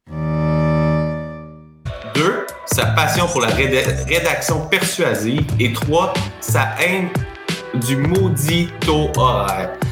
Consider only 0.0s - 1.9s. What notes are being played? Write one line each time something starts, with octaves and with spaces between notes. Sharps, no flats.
D#2 D5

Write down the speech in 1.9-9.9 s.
Deux, sa passion pour la rédaction persuasive. Et trois, sa haine du maudit taux horaire.